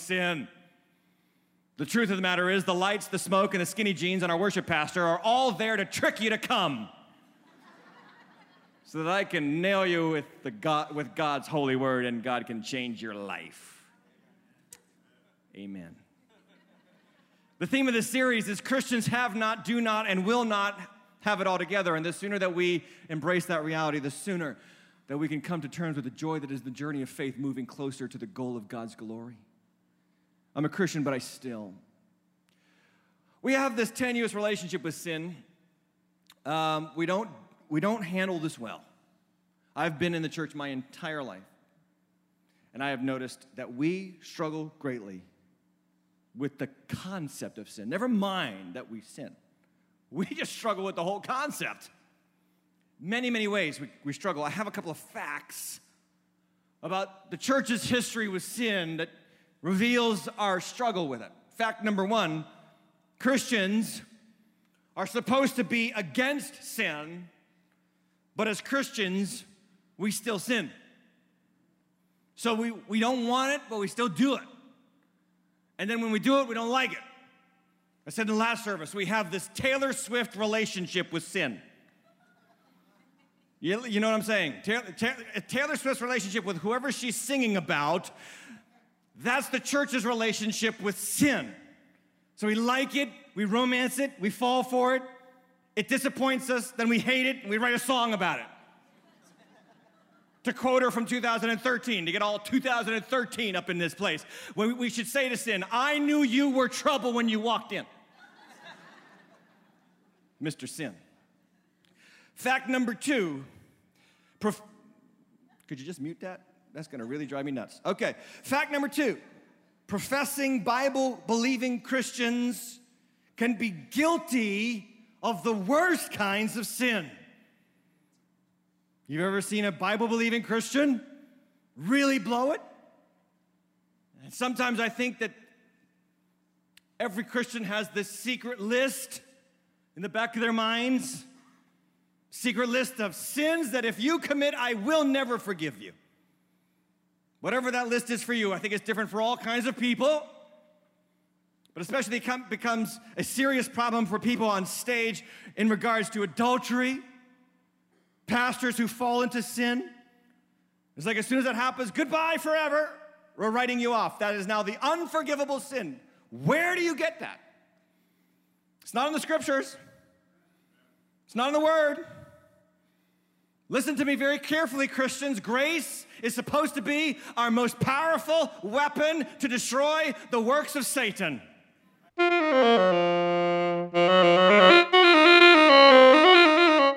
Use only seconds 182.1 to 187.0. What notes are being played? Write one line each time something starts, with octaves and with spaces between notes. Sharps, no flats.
F4
F4
D#4
C4
A#3
F#3
F3
F3
F#3
F3
F#3
G#3
F#3
F4
F#4
F4
D#4
F4
F4
D#4
C#4
C4
D#4
F#4
F4
D#4
F4
D#4
C#4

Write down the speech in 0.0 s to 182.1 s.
sin. The truth of the matter is, the lights, the smoke, and the skinny jeans on our worship pastor are all there to trick you to come so that I can nail you with, the God, with God's holy word and God can change your life. Amen. The theme of this series is Christians have not, do not, and will not have it all together. And the sooner that we embrace that reality, the sooner that we can come to terms with the joy that is the journey of faith moving closer to the goal of God's glory. I'm a Christian, but I still. We have this tenuous relationship with sin. Um, we, don't, we don't handle this well. I've been in the church my entire life, and I have noticed that we struggle greatly with the concept of sin. Never mind that we sin. We just struggle with the whole concept. Many, many ways we, we struggle. I have a couple of facts about the church's history with sin that reveals our struggle with it. Fact number one Christians are supposed to be against sin, but as Christians, we still sin. So we, we don't want it, but we still do it. And then when we do it, we don't like it. I said in the last service, we have this Taylor Swift relationship with sin. You, you know what I'm saying? Taylor, Taylor Swift's relationship with whoever she's singing about, that's the church's relationship with sin. So we like it, we romance it, we fall for it. It disappoints us, then we hate it, and we write a song about it to quote her from 2013, to get all 2013 up in this place. We should say to sin, I knew you were trouble when you walked in. Mr. Sin. Fact number two, prof- could you just mute that? That's gonna really drive me nuts. Okay, fact number two professing Bible believing Christians can be guilty of the worst kinds of sin. You've ever seen a Bible believing Christian really blow it? And sometimes I think that every Christian has this secret list in the back of their minds secret list of sins that if you commit, I will never forgive you. Whatever that list is for you, I think it's different for all kinds of people. But especially it becomes a serious problem for people on stage in regards to adultery, pastors who fall into sin. It's like as soon as that happens, goodbye forever. We're writing you off. That is now the unforgivable sin. Where do you get that? It's not in the scriptures, it's not in the word. Listen to me very carefully, Christians. Grace is supposed to be our most powerful weapon to destroy the works of Satan.